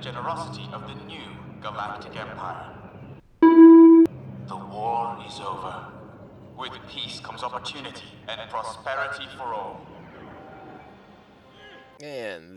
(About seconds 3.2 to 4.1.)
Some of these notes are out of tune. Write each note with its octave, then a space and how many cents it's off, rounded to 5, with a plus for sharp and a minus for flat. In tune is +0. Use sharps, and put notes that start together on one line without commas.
E4 +0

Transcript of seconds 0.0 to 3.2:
generosity of the new Galactic Empire.